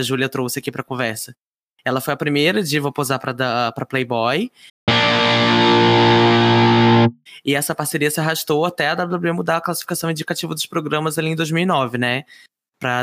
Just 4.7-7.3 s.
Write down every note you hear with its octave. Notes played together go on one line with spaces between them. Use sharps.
A#2 D4